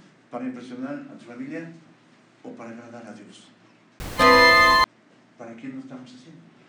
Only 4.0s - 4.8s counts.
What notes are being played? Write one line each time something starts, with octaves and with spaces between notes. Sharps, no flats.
C4 E4 B4 A5 C6 D#6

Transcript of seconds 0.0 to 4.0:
¿Para impresionar a tu familia? ¿O para agradar a Dios?